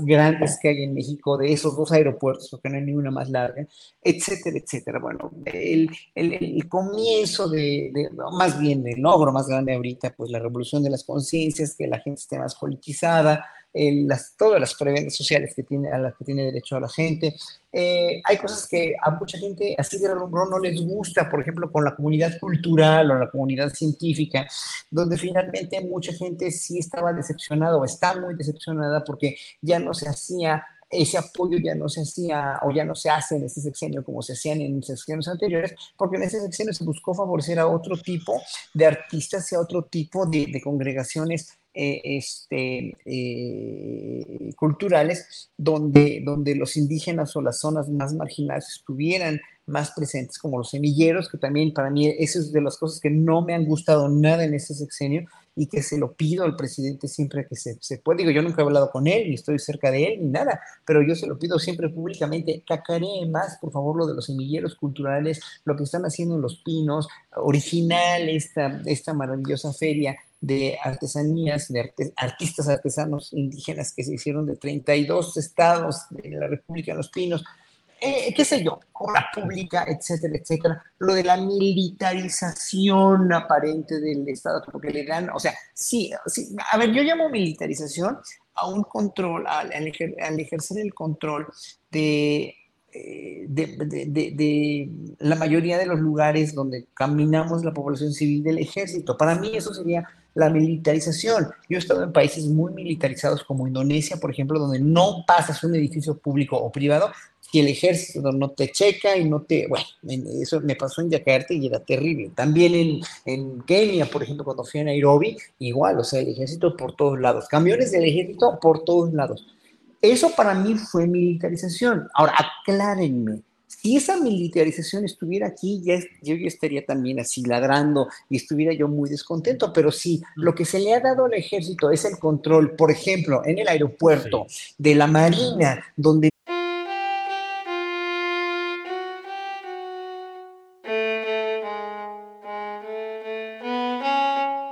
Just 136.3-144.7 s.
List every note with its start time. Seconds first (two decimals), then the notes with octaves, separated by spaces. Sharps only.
136.48 F4
136.87 G4
137.28 G4
137.67 F4
138.86 F#4
139.26 G4
139.66 F#4
140.85 A3
141.25 A3
141.64 G#3
142.44 G#3
142.83 A3
143.23 A3
143.63 B3
144.03 C#4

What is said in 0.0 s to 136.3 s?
grandes que hay en México de esos dos aeropuertos, porque no hay ninguna más larga, etcétera, etcétera. Bueno, el, el, el comienzo de, de, más bien el logro más grande ahorita, pues la revolución de las conciencias, que la gente esté más politizada, las, todas las prebendas sociales que tiene, a las que tiene derecho a la gente. Eh, hay cosas que a mucha gente así de rumbo no les gusta, por ejemplo, con la comunidad cultural o la comunidad científica, donde finalmente mucha gente sí estaba decepcionada o está muy decepcionada porque ya no se hacía ese apoyo ya no se hacía o ya no se hace en este sexenio como se hacían en sexenios anteriores, porque en ese sexenio se buscó favorecer a otro tipo de artistas y a otro tipo de congregaciones eh, este, eh, culturales donde, donde los indígenas o las zonas más marginadas estuvieran más presentes, como los semilleros, que también para mí es de las cosas que no me han gustado nada en este sexenio y que se lo pido al presidente siempre que se, se puede. Digo, yo nunca he hablado con él, ni estoy cerca de él, ni nada, pero yo se lo pido siempre públicamente, cacaree más, por favor, lo de los semilleros culturales, lo que están haciendo en Los Pinos, original esta, esta maravillosa feria de artesanías, de artistas artesanos indígenas que se hicieron de 32 estados de la República de los Pinos, eh, qué sé yo, obra pública, etcétera, etcétera. Lo de la militarización aparente del Estado, porque le dan, o sea, sí, sí a ver, yo llamo militarización a un control, al, al ejercer el control de de, de, de, la mayoría de los lugares donde caminamos la población civil del ejército. Para mí eso sería la militarización. Yo he estado en países muy militarizados como Indonesia, por ejemplo, donde no pasas un edificio público o privado y el ejército no te checa y no te... Bueno, eso me pasó en Yakarta y era terrible. También en, en Kenia, por ejemplo, cuando fui a Nairobi, igual, o sea, el ejército por todos lados. Camiones del ejército por todos lados. Eso para mí fue militarización. Ahora, aclárenme, si esa militarización estuviera aquí, ya, yo ya estaría también así ladrando y estuviera yo muy descontento, pero si lo que se le ha dado al ejército es el control, por ejemplo, en el aeropuerto de la Marina, donde